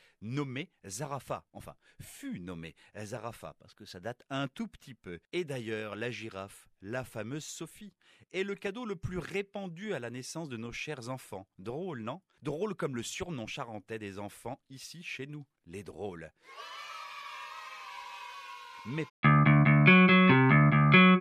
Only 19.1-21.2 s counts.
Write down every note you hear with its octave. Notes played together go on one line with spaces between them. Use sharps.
D2
D2
D2
F#3
F#3
C3
D2
D2
F#3